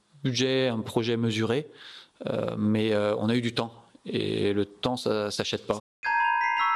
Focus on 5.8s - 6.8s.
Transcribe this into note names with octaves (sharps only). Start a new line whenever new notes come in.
A5 A#5 G6 G#6 C7 D#7
B5 F7
B6 C7
C#6 E6 B6 F7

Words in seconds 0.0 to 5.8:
budget, un projet mesuré, euh, mais euh, on a eu du temps. Et le temps, ça s'achète pas.